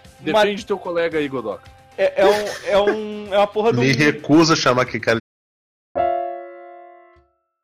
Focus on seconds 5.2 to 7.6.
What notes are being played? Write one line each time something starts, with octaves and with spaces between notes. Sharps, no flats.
F4 C#5 E5 F5